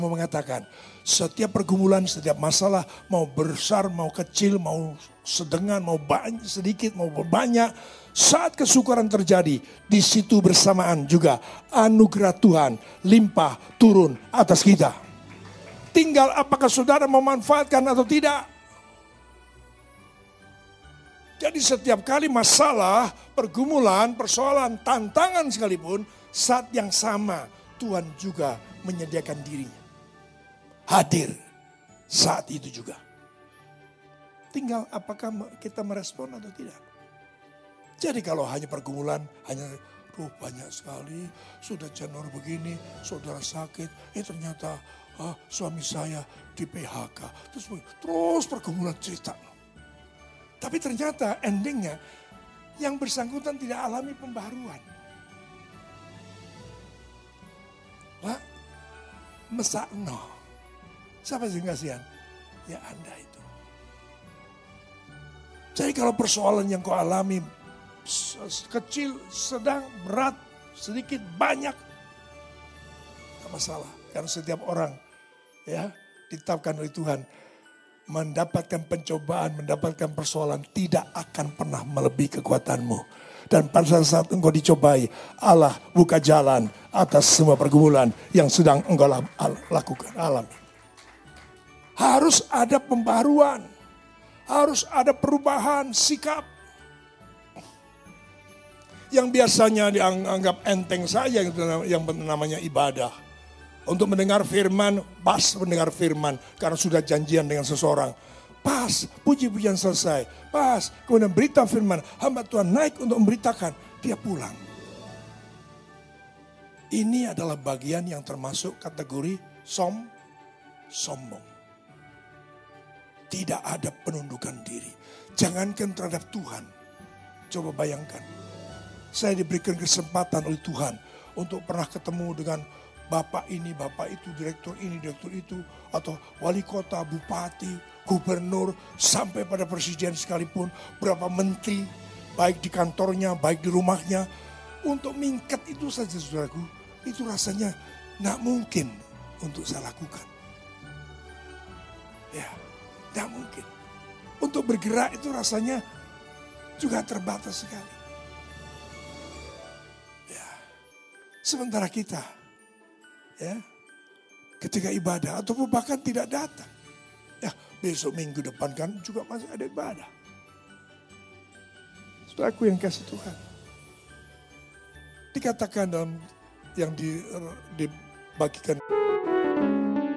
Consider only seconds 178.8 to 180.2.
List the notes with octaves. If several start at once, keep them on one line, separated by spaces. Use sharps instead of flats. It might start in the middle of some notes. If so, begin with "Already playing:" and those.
Already playing: A4 B4
G#4 A4
F#4
E4 F#4
D4
D4
G#3 C#4
D4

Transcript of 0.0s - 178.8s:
mau mengatakan, setiap pergumulan, setiap masalah, mau besar, mau kecil, mau sedengan, mau banyak, sedikit, mau banyak, saat kesukaran terjadi, di situ bersamaan juga anugerah Tuhan limpah turun atas kita. Tinggal apakah saudara memanfaatkan atau tidak. Jadi setiap kali masalah, pergumulan, persoalan, tantangan sekalipun, saat yang sama Tuhan juga menyediakan dirinya. Hadir saat itu juga. Tinggal apakah kita merespon atau tidak. Jadi kalau hanya pergumulan, hanya oh banyak sekali, sudah janur begini, saudara sakit, eh ternyata ah, suami saya di PHK. Terus, terus pergumulan cerita. Tapi ternyata endingnya yang bersangkutan tidak alami pembaruan. Lah, mesakno. Siapa sih kasihan? Ya Anda itu. Jadi kalau persoalan yang kau alami kecil, sedang, berat, sedikit, banyak, tidak masalah. Karena setiap orang ya ditetapkan oleh Tuhan mendapatkan pencobaan, mendapatkan persoalan tidak akan pernah melebihi kekuatanmu. Dan pada saat engkau dicobai, Allah buka jalan atas semua pergumulan yang sedang engkau lakukan, alami. Harus ada pembaruan, harus ada perubahan sikap. Yang biasanya dianggap enteng saja yang namanya ibadah untuk mendengar firman, pas mendengar firman karena sudah janjian dengan seseorang. Pas, puji-pujian selesai. Pas, kemudian berita firman, hamba Tuhan naik untuk memberitakan, dia pulang. Ini adalah bagian yang termasuk kategori som, sombong. Tidak ada penundukan diri. Jangankan terhadap Tuhan. Coba bayangkan. Saya diberikan kesempatan oleh Tuhan untuk pernah ketemu dengan bapak ini, bapak itu, direktur ini, direktur itu, atau wali kota, bupati, gubernur, sampai pada presiden sekalipun, berapa menteri, baik di kantornya, baik di rumahnya, untuk mingket itu saja saudaraku, itu rasanya nggak mungkin untuk saya lakukan. Ya, nggak mungkin. Untuk bergerak itu rasanya juga terbatas sekali. Ya, sementara kita ya ketika ibadah ataupun bahkan tidak datang. Besok minggu depan kan juga masih ada ibadah. Sudah aku yang kasih Tuhan. Dikatakan dalam yang di, dibagikan